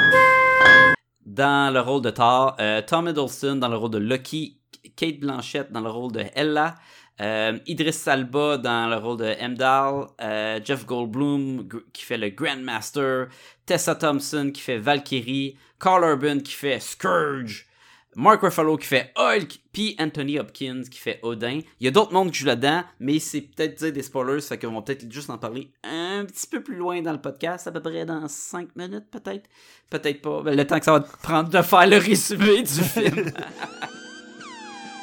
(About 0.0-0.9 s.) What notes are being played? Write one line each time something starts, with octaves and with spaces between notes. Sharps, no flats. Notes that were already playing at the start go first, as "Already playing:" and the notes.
Already playing: G#6
C5
G6
G#6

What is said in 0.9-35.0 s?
dans le rôle de Thor, euh, Tom Hiddleston dans le rôle de Loki, Kate Blanchett dans le rôle de Ella, euh, Idris Salba dans le rôle de Heimdall, euh, Jeff Goldblum qui fait le Grandmaster, Tessa Thompson qui fait Valkyrie, Carl Urban qui fait Scourge, Mark Ruffalo qui fait Hulk, puis Anthony Hopkins qui fait Odin. Il y a d'autres mondes qui jouent là-dedans, mais c'est peut-être des spoilers, fait qu'on va peut-être juste en parler un petit peu plus loin dans le podcast, à peu près dans 5 minutes peut-être. Peut-être pas. Ben, le temps que ça va prendre de faire le résumé du film.